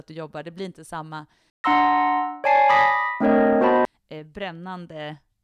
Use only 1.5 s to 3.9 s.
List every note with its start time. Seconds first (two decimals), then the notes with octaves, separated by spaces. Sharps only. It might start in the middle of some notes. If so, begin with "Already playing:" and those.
1.64 D4 F#5 A#5 C6 E6 A#6
2.44 C#5 D5 G#5 A5 C7
2.69 B5 D6 D#6 A#6 B6
3.20 A3 C4 D4 A#4 C#5 D#5
3.60 B3 F#4 C5 D#5 A5 B5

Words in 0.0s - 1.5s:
att du jobbar, det blir inte samma